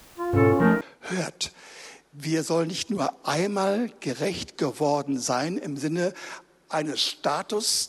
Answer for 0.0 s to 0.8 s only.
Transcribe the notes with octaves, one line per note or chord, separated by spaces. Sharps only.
F4
G#2 B2 C#4 A4
F3 G#3 A3 D#4 A#4